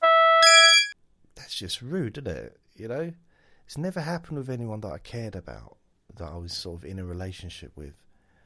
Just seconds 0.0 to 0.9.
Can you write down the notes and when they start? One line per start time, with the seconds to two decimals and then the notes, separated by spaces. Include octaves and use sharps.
0.03 E5
0.42 G#6 D7